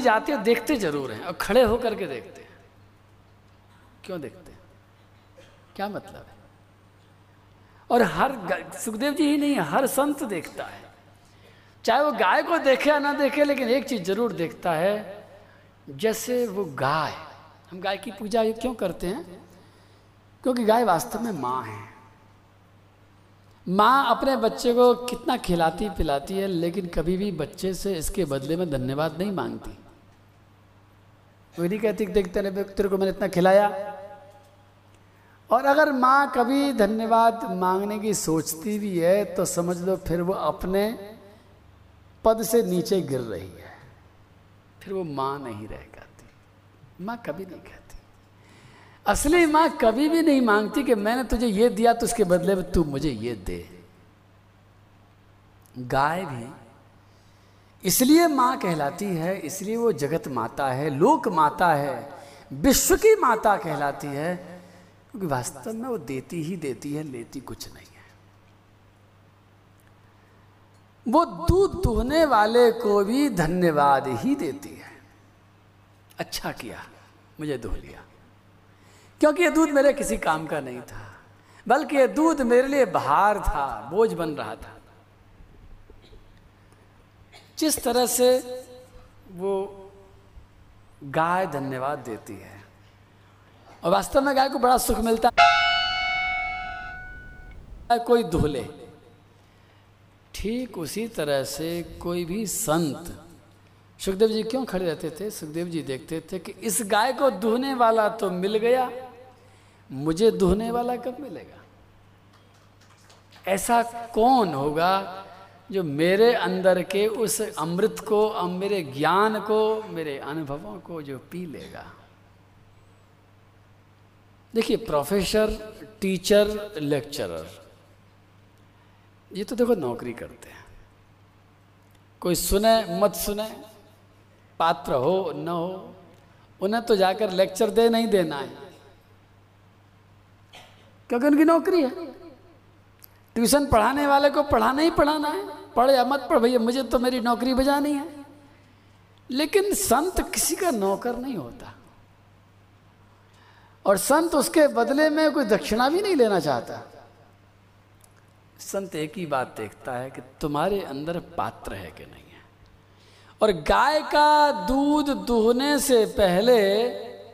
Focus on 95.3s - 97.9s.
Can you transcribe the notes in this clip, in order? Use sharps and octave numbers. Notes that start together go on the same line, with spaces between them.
F5 F#5 G#5 E6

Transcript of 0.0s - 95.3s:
जाती है, देखते ज़रूर हैं। और खड़े होकर के देखते हैं। क्यों देखते हैं? क्या मतलब है? और हर सुखदेव जी ही नहीं हर संत देखता है। चाहे वो गाय को देखे या ना देखे, लेकिन एक चीज़ ज़रूर देखता है, जैसे वो गाय। हम गाय की पूजा क्यों करते हैं? क्योंकि गाय वास्तव में माँ है। माँ अपने बच्चे को कितना खिलाती पिलाती है, लेकिन कभी भी बच्चे से इसके बदले में धन्यवाद नहीं मांगती। वो नहीं कहती देखते रहे तेरे को मैंने इतना खिलाया। और अगर माँ कभी धन्यवाद मांगने की सोचती भी है तो समझ लो फिर वो अपने पद से नीचे गिर रही है। फिर वो माँ नहीं रह जाती माँ कभी नहीं कहती। असली माँ कभी भी नहीं मांगती कि मैंने तुझे ये दिया तो उसके बदले में तू मुझे ये दे। गाय भी इसलिए माँ कहलाती है, इसलिए वो जगत माता है, लोक माता है, विश्व की माता कहलाती है, क्योंकि वास्तव में वो देती ही देती है, लेती कुछ नहीं है। वो दूध दुहने वाले को भी धन्यवाद ही देती है। अच्छा किया, मुझे दुह लिया। क्योंकि ये दूध मेरे किसी काम का नहीं था, बल्कि ये दूध मेरे लिए भार था, बोझ बन रहा था। जिस तरह से वो गाय धन्यवाद देती है, और वास्तव में गाय को बड़ा सुख मिलता